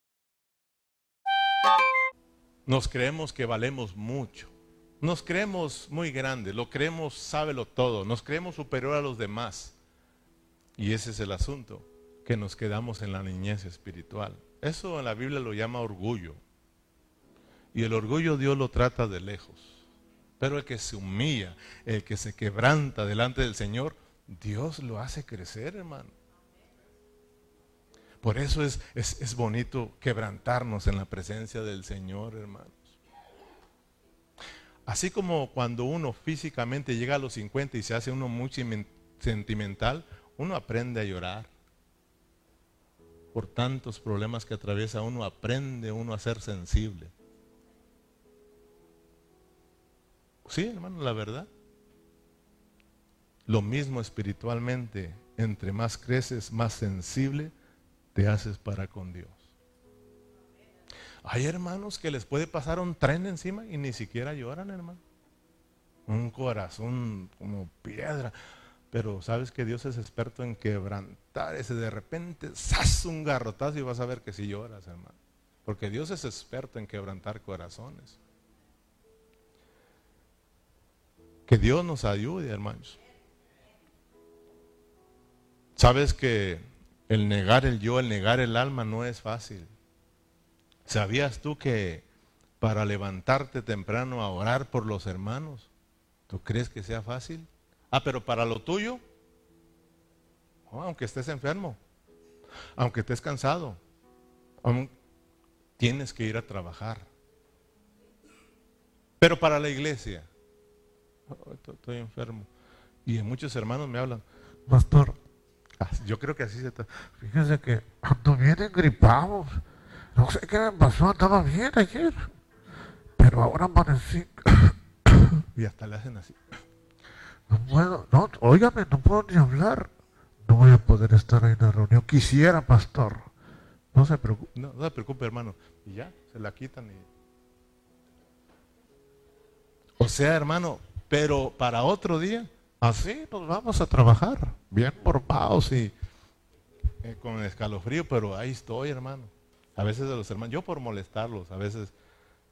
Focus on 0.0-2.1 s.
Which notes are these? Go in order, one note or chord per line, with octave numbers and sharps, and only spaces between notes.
G5
C#5 D#5 A5
C5 D7
C7